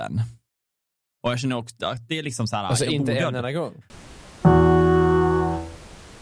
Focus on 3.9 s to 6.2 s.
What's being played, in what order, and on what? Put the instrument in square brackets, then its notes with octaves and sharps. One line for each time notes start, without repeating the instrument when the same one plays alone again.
[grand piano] E2 [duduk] F#4